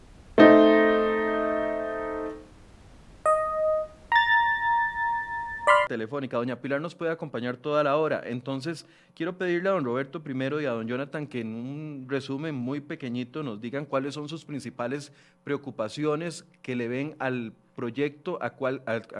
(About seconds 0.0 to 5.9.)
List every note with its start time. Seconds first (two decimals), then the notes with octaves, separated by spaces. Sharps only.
0.38 A3 C4 D#4
3.26 D#5
4.12 A#5 A6
5.67 D5 B5 C6 F6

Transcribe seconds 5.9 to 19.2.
telefónica. Doña Pilar nos puede acompañar toda la hora. Entonces, quiero pedirle a don Roberto primero y a don Jonathan que en un resumen muy pequeñito nos digan cuáles son sus principales preocupaciones que le ven al proyecto actual,